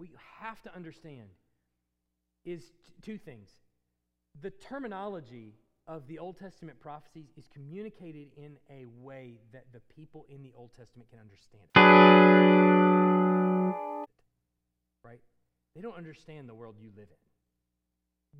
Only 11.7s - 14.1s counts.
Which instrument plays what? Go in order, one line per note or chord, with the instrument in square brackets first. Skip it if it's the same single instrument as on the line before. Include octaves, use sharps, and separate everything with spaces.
[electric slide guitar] F#3 [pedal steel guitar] D4 G#4 B4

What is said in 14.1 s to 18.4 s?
it, right? They don't understand the world you live in.